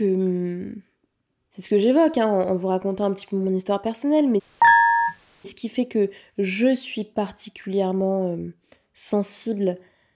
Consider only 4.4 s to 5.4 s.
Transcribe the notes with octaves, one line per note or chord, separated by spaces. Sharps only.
A#5 G#6 A6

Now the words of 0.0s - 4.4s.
Hmm, c'est ce que j'évoque hein, en, vous racontant un petit peu mon histoire personnelle, mais